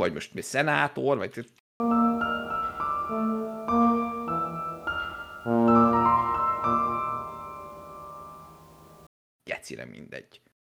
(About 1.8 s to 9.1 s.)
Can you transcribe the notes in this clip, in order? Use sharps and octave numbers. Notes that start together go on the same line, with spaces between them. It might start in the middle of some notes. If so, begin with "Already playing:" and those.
Already playing: A#3 D6
E6
F6
E6
D6
A3
A#3 D6
E3 E6
F6
A#2
E6
D6
A#5
C6
E6
A#2 D6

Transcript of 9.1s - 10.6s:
gecire mindegy.